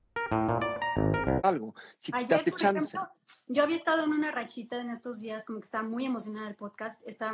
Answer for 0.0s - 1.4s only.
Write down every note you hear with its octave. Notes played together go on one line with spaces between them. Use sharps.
A#4
A2
A#2
D5
A#5
G#1
A#4
C2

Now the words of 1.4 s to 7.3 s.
algo. Si Ayer, por chance. Ejemplo, yo había estado en una rachita en estos días, como que estaba muy emocionada del podcast, estaba